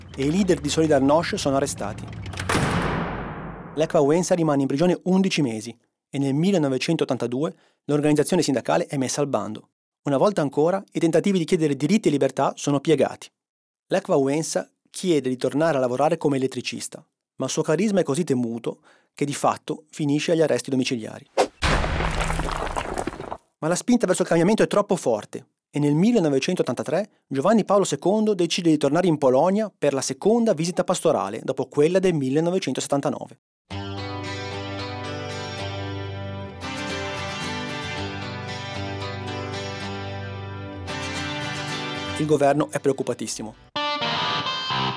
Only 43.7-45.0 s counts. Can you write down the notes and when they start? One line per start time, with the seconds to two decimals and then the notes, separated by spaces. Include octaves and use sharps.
43.76 D4
44.02 D#2 A#3
44.17 B3 D4
44.46 C5
44.70 C2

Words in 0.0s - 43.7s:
e i leader di Solidarność sono arrestati. Lech Wałęsa rimane in prigione 11 mesi e nel 1982 l'organizzazione sindacale è messa al bando. Una volta ancora i tentativi di chiedere diritti e libertà sono piegati. Lech Wałęsa chiede di tornare a lavorare come elettricista, ma il suo carisma è così temuto che di fatto finisce agli arresti domiciliari. Ma la spinta verso il cambiamento è troppo forte e nel 1983 Giovanni Paolo II decide di tornare in Polonia per la seconda visita pastorale dopo quella del 1979. Il governo è preoccupatissimo.